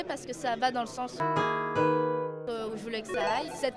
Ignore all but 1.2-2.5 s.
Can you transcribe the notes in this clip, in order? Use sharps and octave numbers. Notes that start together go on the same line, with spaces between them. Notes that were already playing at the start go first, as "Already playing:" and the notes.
Already playing: D#3 E4 F#4
A#3 G#4
D#3 B4